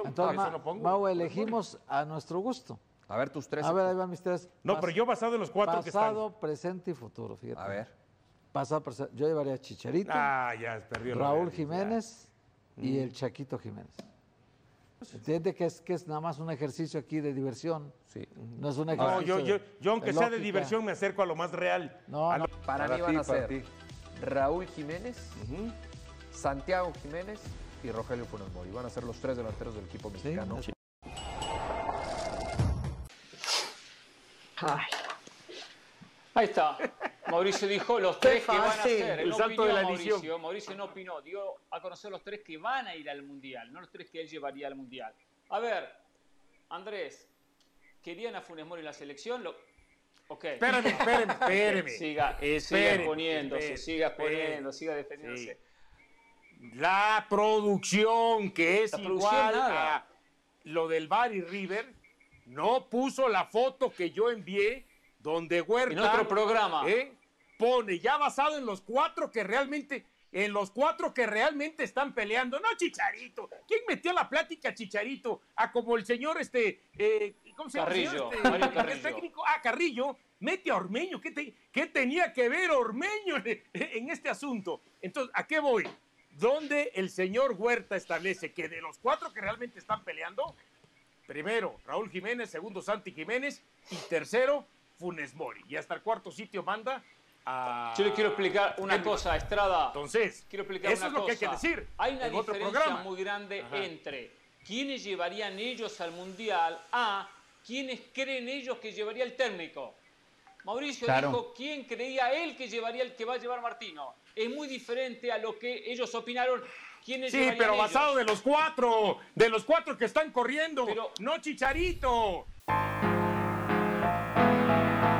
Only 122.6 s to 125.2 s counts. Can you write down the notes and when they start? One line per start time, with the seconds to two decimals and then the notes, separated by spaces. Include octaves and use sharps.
122.68 G#1 A5 C6
123.02 G#2 F3 G#3
123.36 G#1
123.69 G#2 F3 G#3
124.02 A1 F5 A5
124.35 A2 E3 G#3 B3 F5 A5
124.69 A1 E5 G#5
125.02 A2 E3 F5 A5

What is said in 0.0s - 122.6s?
Entonces, por eso lo pongo. Mau, elegimos a nuestro gusto. A ver, tus tres. A ver, ahí van mis tres. No, Pas- pero yo basado en los cuatro que Pasado, presente y futuro, fíjate. A ver. Pasado, presente. Yo llevaría a Chicharito. Ah, ya perdió Raúl realidad. Jiménez y Mm. el Chaquito Jiménez. Entiende que es, que es nada más un ejercicio aquí de diversión. Sí. No es un No, ejercicio. yo, yo, yo aunque de sea de diversión me acerco a lo más real. No, A no. lo- Para, Para mí van ti, a para ser ti. Raúl Jiménez. Santiago Jiménez y Rogelio Funes Mori. Van a ser los tres delanteros del equipo mexicano. Sí. Ahí está. Mauricio dijo los tres que van a. Él El no salto opinó, de la Mauricio. edición. Mauricio no opinó. Dio a conocer los tres que van a ir al Mundial, no los tres que él llevaría al Mundial. A ver, Andrés, ¿querían a Funes Mori en la selección? Lo... Ok. Espérame, espérame, espérame. Siga, siga Espere, exponiéndose, siga exponiendo, siga defendiéndose. Sí. La producción, que es La igual a lo del Barry River, no puso la foto que yo envié donde Huerta En otro programa. ¿eh? pone ya basado en los cuatro que realmente en los cuatro que realmente están peleando. No, Chicharito. ¿Quién metió la plática Chicharito? A como el señor este, eh, ¿cómo se llama? Carrillo, este? Mario el Carrillo. técnico, ah, Carrillo, mete a Ormeño. ¿Qué, te- qué tenía que ver Ormeño en, en este asunto? Entonces, ¿a qué voy? Donde el señor Huerta establece que de los cuatro que realmente están peleando, primero Raúl Jiménez, segundo Santi Jiménez y tercero Funes Mori. Y hasta el cuarto sitio manda a... Yo le quiero explicar una Henry. cosa, Estrada. Entonces, Quiero explicar eso una es lo que hay que decir Hay una en otro diferencia programa. muy grande Ajá. entre quienes llevarían ellos al mundial a quienes creen ellos que llevaría el técnico. Mauricio Claro. dijo quién creía él que llevaría el que va a llevar Martino. Es muy diferente a lo que ellos opinaron. ¿Quiénes Sí, pero ellos. basado de los cuatro, de los cuatro que están corriendo, Pero- no Chicharito.